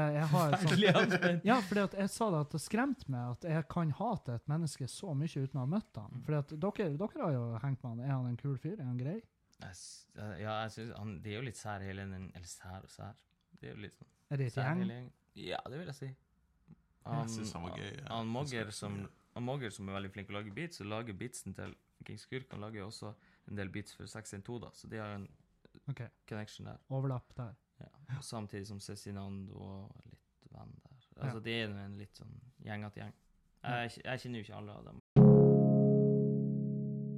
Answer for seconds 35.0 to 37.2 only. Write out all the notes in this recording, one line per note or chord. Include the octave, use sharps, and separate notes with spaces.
C#3 F3 G#3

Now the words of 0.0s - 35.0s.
jeg har et sånt Forferdelig anspent. Ja, fordi at jeg sa det at det skremte meg at jeg kan hate et menneske så mye uten å ha møtt ham. Mm. Fordi at dere, dere har jo hengt med han. Er han en kul fyr? Er han grei? Jeg Ja, jeg synes han, De er jo litt sær, hele den Eller sær og sær. Det er jo litt sånn Er det et gjeng? Ja, det vil jeg si. Jeg synes han var gøy, ja. Han Jeg Mogger som, han Mogger som er veldig flink til å lage beats, og lager beatsen til King Skurk. Han lager jo også en del beats for 612, da, så de har en OK. connection der. Overlapp der. Ja. Og samtidig som Cezinando og litt venn der. Altså, Ja. Det er en litt sånn gjengete gjeng. Jeg, jeg kjenner jo ikke alle av dem.